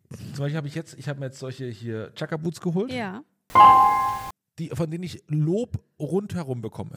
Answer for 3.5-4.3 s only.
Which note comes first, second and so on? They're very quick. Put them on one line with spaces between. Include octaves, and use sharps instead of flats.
C6 G#5 G5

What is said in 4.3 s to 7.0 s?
Die, von denen ich Lob rundherum bekomme.